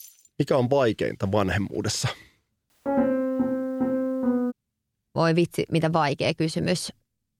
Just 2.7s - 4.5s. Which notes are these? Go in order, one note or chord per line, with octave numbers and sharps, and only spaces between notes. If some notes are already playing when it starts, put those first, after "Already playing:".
C#4
C4
C4
C4
B3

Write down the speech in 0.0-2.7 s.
Mikä on vaikeinta vanhemmuudessa?